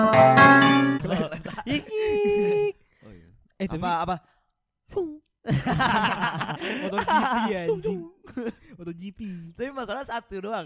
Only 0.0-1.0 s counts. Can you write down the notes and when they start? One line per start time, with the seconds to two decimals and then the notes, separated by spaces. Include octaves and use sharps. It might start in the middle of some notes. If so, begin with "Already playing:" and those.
Already playing: A3
0.13 C3
0.37 C#4 C5
0.61 C#4 D5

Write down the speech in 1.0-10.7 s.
kereta. Oh iya. Eh tapi Apa apa? MotoGP anjing. MotoGP. Tapi masalah satu doang